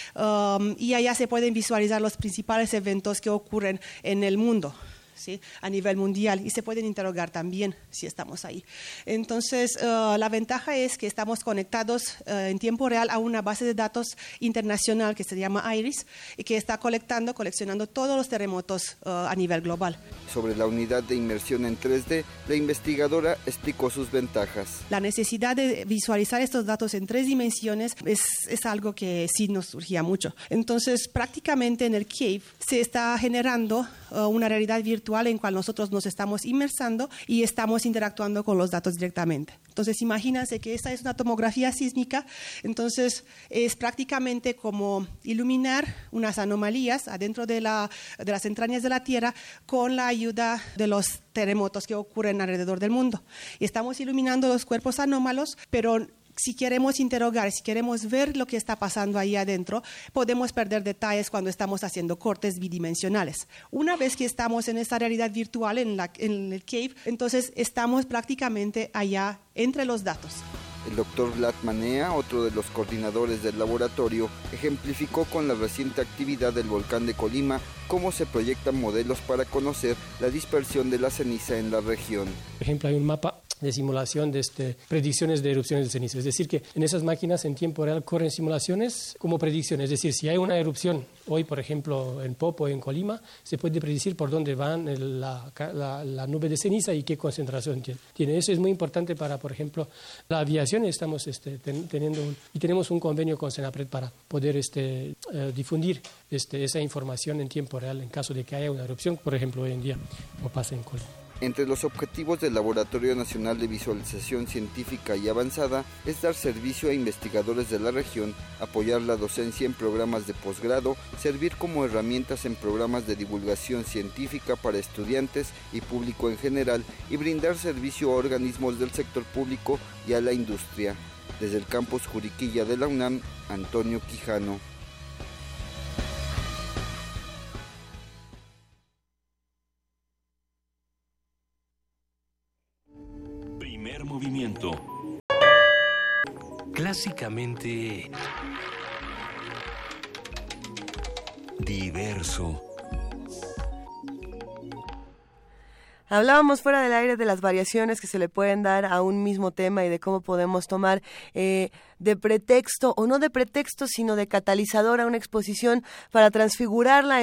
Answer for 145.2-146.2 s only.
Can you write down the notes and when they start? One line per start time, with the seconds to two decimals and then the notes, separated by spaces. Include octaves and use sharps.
145.30 C#5
145.41 D5 G#6 B6 F#7